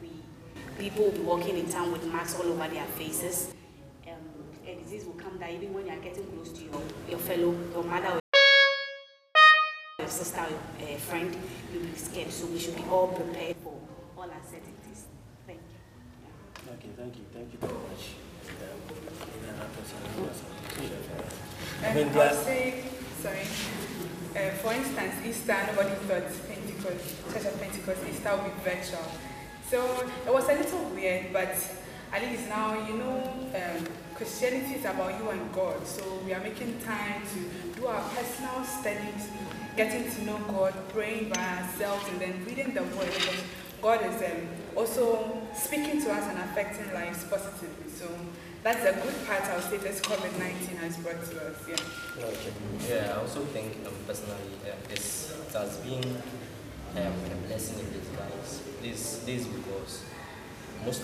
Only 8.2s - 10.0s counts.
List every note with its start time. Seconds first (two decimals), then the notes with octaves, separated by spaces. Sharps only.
8.34 C#5
9.35 D#5